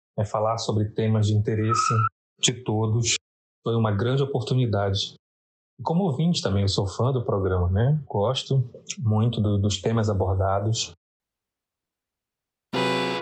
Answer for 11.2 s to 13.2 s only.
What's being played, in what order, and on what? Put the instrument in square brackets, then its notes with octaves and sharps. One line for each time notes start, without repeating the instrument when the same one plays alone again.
[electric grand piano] C3 F#3 [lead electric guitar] F4 G#4 [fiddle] B4